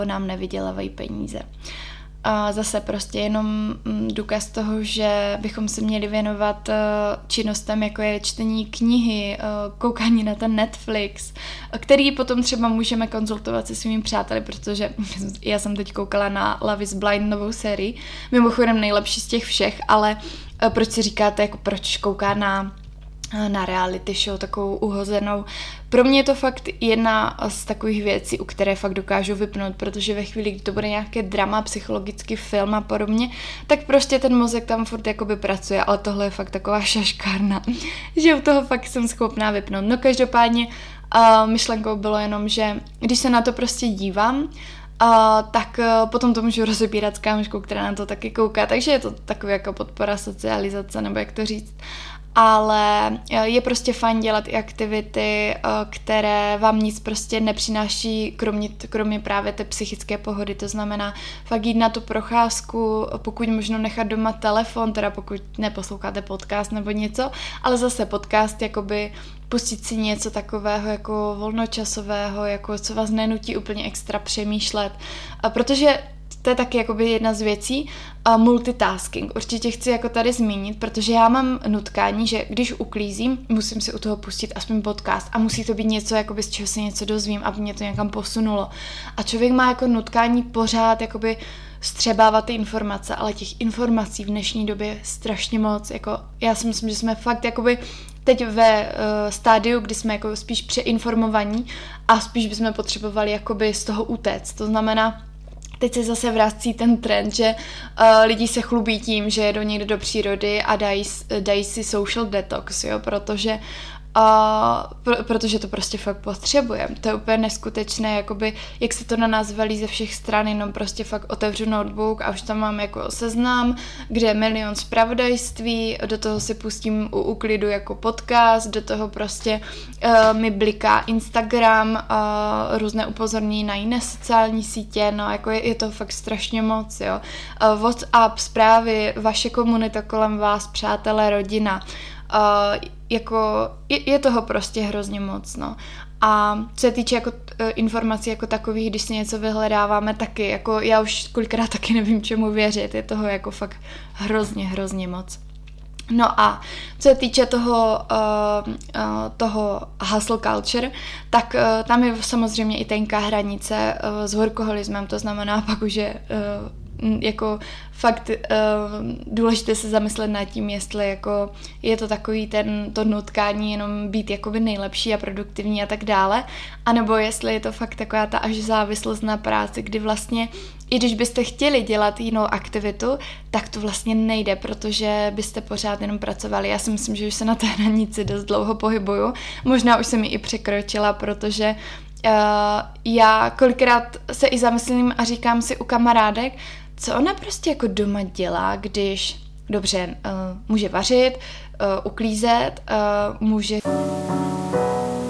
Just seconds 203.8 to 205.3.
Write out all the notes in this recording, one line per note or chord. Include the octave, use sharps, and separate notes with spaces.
F#2 D3 F#3 D5
F#2 D3 F#3
E2 B2 F#3 B4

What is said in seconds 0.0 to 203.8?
nám nevydělávají peníze. A zase prostě jenom mm, důkaz toho, že bychom se měli věnovat eh, činnostem, jako je čtení knihy, eh, koukání na ten Netflix, který potom třeba můžeme konzultovat se svými přáteli, protože já jsem teď koukala na Love is Blind novou sérii, mimochodem nejlepší z těch všech, ale eh, proč si říkáte, jako proč kouká na na reality show, takovou uhozenou. Pro mě je to fakt jedna z takových věcí, u které fakt dokážu vypnout, protože ve chvíli, kdy to bude nějaké drama, psychologický film a podobně, tak prostě ten mozek tam furt jakoby pracuje, ale tohle je fakt taková šaškárna, že u toho fakt jsem schopná vypnout. No každopádně uh, myšlenkou bylo jenom, že když se na to prostě dívám, Uh, tak uh, potom to můžu rozebírat s kámoškou, která na to taky kouká, takže je to taková jako podpora socializace, nebo jak to říct ale eh, je prostě fajn dělat i aktivity, eh, které vám nic prostě nepřináší, kromě, kromě právě té psychické pohody. To znamená fakt jít na tu procházku, pokud možno nechat doma telefon, teda pokud neposloucháte podcast nebo něco, ale zase podcast jakoby pustit si něco takového jako volnočasového, jako co vás nenutí úplně extra přemýšlet, protože to je taky jakoby jedna z věcí. Uh, multitasking. Určitě chci jako tady zmínit, protože já mám nutkání, že když uklízím, musím si u toho pustit aspoň podcast a musí to být něco, jakoby z čeho se něco dozvím, aby mě to někam posunulo. A člověk má jako nutkání pořád jakoby střebávat ty informace, ale těch informací v dnešní době je strašně moc. Jako, já si myslím, že jsme fakt jakoby teď ve uh, stádiu, kdy jsme jako spíš přeinformovaní a spíš bychom potřebovali jakoby z toho utéct. To znamená, teď se zase vrací ten trend, že uh, lidi se chlubí tím, že jedou někde do přírody a dají, dají si social detox, jo, protože a pro, protože to prostě fakt potřebujeme. To je úplně neskutečné, jakoby, jak se to na nás velí ze všech stran, jenom prostě fakt otevřu notebook a už tam mám jako seznam, kde je milion zpravodajství, do toho si pustím u uklidu jako podcast, do toho prostě uh, mi bliká Instagram, uh, různé upozornění na jiné sociální sítě, no jako je, je to fakt strašně moc, jo. Uh, WhatsApp, zprávy, vaše komunita kolem vás, přátelé, rodina, Uh, jako je, je toho prostě hrozně moc, no. A co se týče jako uh, informací jako takových, když si něco vyhledáváme taky, jako já už kolikrát taky nevím, čemu věřit, je toho jako fakt hrozně, hrozně moc. No a co se týče toho, uh, uh, toho hustle culture, tak uh, tam je samozřejmě i tenká hranice uh, s workoholismem, to znamená pak už je uh, jako fakt uh, důležité se zamyslet nad tím, jestli jako je to takový ten, to nutkání jenom být jakoby nejlepší a produktivní a tak dále, anebo jestli je to fakt taková ta až závislost na práci, kdy vlastně i když byste chtěli dělat jinou aktivitu, tak to vlastně nejde, protože byste pořád jenom pracovali. Já si myslím, že už se na té hranici dost dlouho pohybuju. Možná už jsem ji i překročila, protože uh, já kolikrát se i zamyslím a říkám si u kamarádek, co ona prostě jako doma dělá, když dobře uh, může vařit, uh, uklízet, uh, může